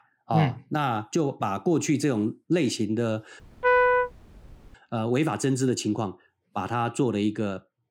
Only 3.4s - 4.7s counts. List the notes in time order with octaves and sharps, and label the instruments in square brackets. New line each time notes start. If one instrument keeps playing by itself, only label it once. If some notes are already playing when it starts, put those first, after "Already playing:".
[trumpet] B4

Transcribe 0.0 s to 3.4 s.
啊、哦嗯，那就把过去这种类型的